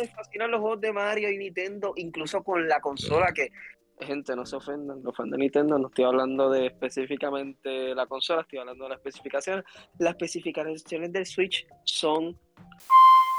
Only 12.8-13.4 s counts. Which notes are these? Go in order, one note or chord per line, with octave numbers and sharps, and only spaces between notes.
C6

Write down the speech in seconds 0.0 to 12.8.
le fascinan los juegos de Mario y Nintendo, incluso con la consola que... Gente, no se ofendan, no ofende Nintendo, no estoy hablando de específicamente la consola, estoy hablando de las especificaciones. Las especificaciones del Switch son